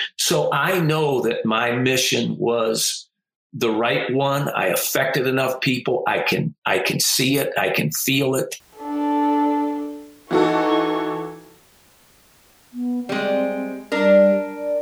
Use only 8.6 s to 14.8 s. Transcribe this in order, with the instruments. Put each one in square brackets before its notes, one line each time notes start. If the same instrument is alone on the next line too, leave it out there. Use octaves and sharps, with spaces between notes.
[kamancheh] D4 A4
[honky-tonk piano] E3 F#4 A4 [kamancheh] D#4 C#6
[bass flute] B3
[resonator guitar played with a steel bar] G3 G#3 [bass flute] C4
[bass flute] G3 [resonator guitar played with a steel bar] D4 A#4
[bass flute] D5